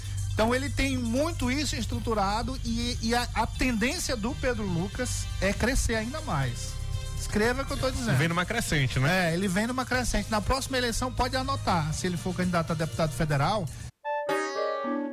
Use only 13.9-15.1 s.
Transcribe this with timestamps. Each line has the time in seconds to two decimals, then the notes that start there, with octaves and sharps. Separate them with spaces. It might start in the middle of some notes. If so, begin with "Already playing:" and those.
14.05 D5 A5
14.29 C#4 D#4 G4
14.55 G4 G#4 A#4 D5 D#5
14.84 B3 D4 E4